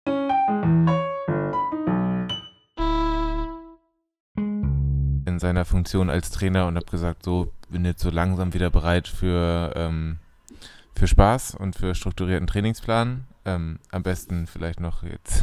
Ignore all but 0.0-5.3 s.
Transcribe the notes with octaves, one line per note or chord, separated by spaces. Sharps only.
C#4
G5
G#3
E2
C#5
G1
B5
D#4
B1
F#7
D1 E4
G#3
C#2